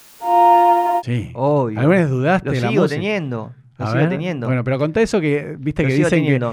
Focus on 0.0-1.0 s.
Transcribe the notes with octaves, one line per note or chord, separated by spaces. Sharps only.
F4 A#5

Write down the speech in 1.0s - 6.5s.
Sí. Obvio. ¿Alguna vez dudaste Lo la sigo música? teniendo. Lo A sigo ver. teniendo. Bueno, pero contá eso que, viste Lo que dicen teniendo.